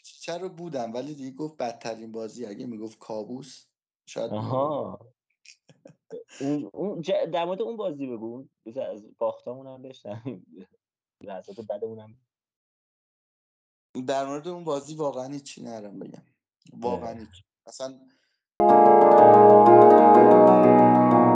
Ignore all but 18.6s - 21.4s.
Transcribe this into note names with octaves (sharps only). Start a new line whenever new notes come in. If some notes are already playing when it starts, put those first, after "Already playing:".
Already playing: G#3 F4
D3 A#3
D3
G#3 D4
D4
A#2 D#4
G#3
G#3
A#2 F4
A#2
D#4
G#3
B2 F4
F#3
F#3
B2 G#4
B2
F#3
A#2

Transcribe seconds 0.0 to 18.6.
رو بودم ولی دیگه گفت بدترین بازی اگه می‌گفت کابوس شاید آها. اون در مورد اون بازی بگو. از باختامون هم بشنم لحظات بعدمون هم در مورد اون بازی واقعا چی نرم بگم. واقعا هیچ. اصلا